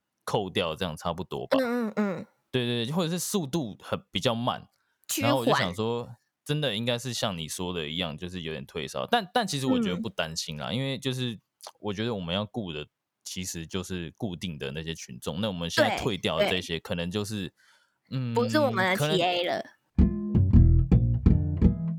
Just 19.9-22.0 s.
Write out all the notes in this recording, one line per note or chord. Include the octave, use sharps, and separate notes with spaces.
G#3 F4
F#2
E1 E4
A#1
F2 D3
E3 G#3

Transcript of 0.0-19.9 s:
扣掉这样差不多吧，嗯嗯嗯，对对对，或者是速度很比较慢，然后我就想说，真的应该是像你说的一样，就是有点退烧。但但其实我觉得嗯。不担心啦，因为就是我觉得我们要顾的其实就是固定的那些群众。那我们现在退掉的这些，可能就是 嗯，不是我们的 TA 了。